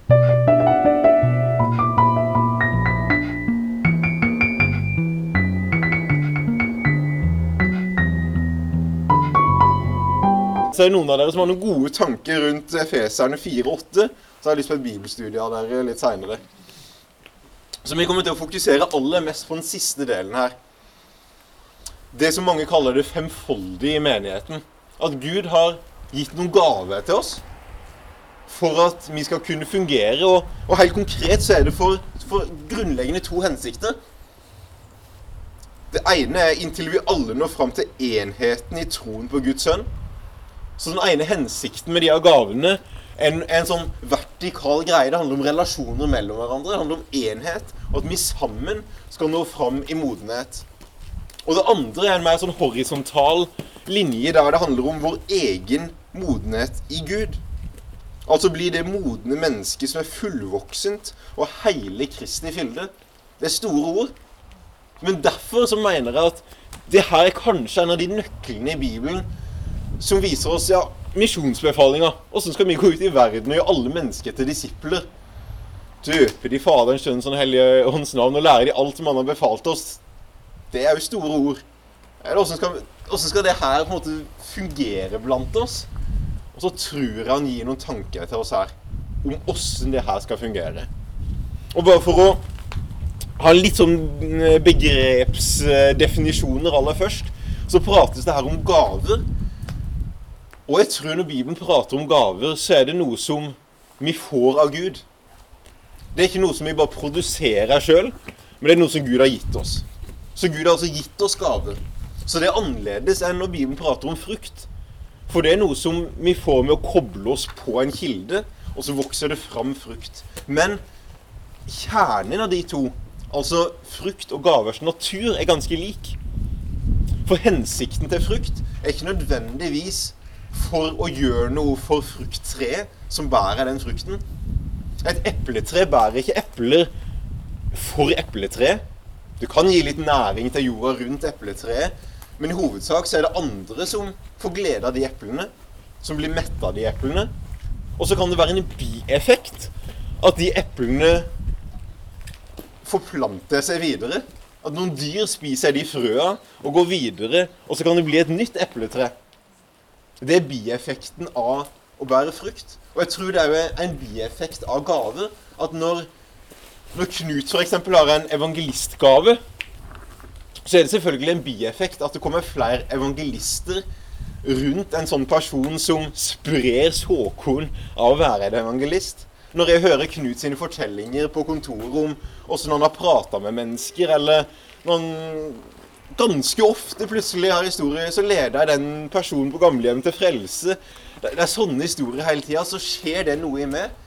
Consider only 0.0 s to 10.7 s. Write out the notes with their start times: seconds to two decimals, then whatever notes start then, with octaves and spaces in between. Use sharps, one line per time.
0.09 B2 D5
0.29 D5
0.47 D4 E5
0.60 E5
0.67 F#5
0.85 D4 D5
1.04 E5
1.23 B2
1.59 A#2 B5
1.79 D6
1.97 A#2 B5
2.16 E5
2.35 A#2 B5
2.61 A#6
2.73 A#1
2.86 B6
3.10 D4 B6
3.48 A#3
3.85 E3 C#7
4.03 D7
4.22 A#3 C#7
4.41 D7
4.60 G1 D7
4.98 E3
5.35 F#2 B6
5.72 E3 C#7
5.83 B6
5.92 C#7
6.10 D3 C#7
6.36 C#7
6.48 A#3
6.60 C#7
6.85 D3 B6
7.23 E2
7.60 F#3 B6
7.98 E2 A#6
8.35 E2
8.73 E2
9.10 D3 B5
9.35 C#6
9.48 F#1
9.61 B5
9.85 F#1
10.23 G3 G5
10.56 G5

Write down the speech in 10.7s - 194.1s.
Så er det noen av dere som har noen gode tanker rundt Feserne 4-8, så har jeg lyst på et bibelstudie av dere litt seinere. Så vi kommer til å fokusere aller mest på den siste delen her. Det som mange kaller det femfoldige i menigheten. At Gud har gitt noen gaver til oss for at vi skal kunne fungere. Og, og helt konkret så er det for, for, grunnleggende to hensikter. Det ene er inntil vi alle når fram til enheten i troen på Guds sønn. Så den ene hensikten med de her gavene er en, en sånn vertikal greie. Det handler om relasjoner mellom hverandre. Det handler om enhet, og at vi sammen skal nå fram i modenhet. Og det andre er en mer sånn horisontal linje der det handler om vår egen modenhet i Gud. Altså blir det modne mennesket som er fullvoksent og hele Kristi fylde. Det er store ord. Men derfor så mener jeg at det her er kanskje en av de nøklene i Bibelen som viser oss ja, misjonsbefalinga. Åssen skal vi gå ut i verden og gjøre alle mennesker til disipler? Døpe de Faderens, Sønnens og Hellige Ånds navn og lære de alt som Han har befalt oss. Det er jo store ord. Åssen skal, skal, det her på en måte fungere blant oss? Og så tror jeg han gir noen tanker til oss her om åssen det her skal fungere. Og bare for å ha litt sånn eh, begrepsdefinisjoner aller først. Så prates det her om gaver. Og jeg tror når Bibelen prater om gaver, så er det noe som vi får av Gud. Det er ikke noe som vi bare produserer sjøl, men det er noe som Gud har gitt oss. Så Gud har altså gitt oss gaver. Så det er annerledes enn når Bibelen prater om frukt. For det er noe som vi får med å koble oss på en kilde, og så vokser det fram frukt. Men kjernen av de to, altså frukt og gavers natur, er ganske lik. For hensikten til frukt er ikke nødvendigvis for å gjøre noe for frukttreet som bærer den frukten. Et epletre bærer ikke epler for epletreet. Du kan gi litt næring til jorda rundt epletreet, men i hovedsak så er det andre som får glede av de eplene, som blir metta av de eplene. Og så kan det være en bieffekt at de eplene forplanter seg videre. At noen dyr spiser de frøa og går videre, og så kan det bli et nytt epletre. Det er bieffekten av å bære frukt. Og jeg tror det er en bieffekt av gaver. At når, når Knut f.eks. har en evangelistgave, så er det selvfølgelig en bieffekt at det kommer flere evangelister rundt en sånn person som sprer såkorn av å være en evangelist. Når jeg hører Knut sine fortellinger på kontoret om åssen han har prata med mennesker, eller når han ganske ofte plutselig har historier, så leder jeg den personen på gamlehjem til frelse. Det, er sånne historier hele tida. Så skjer det noe i meg.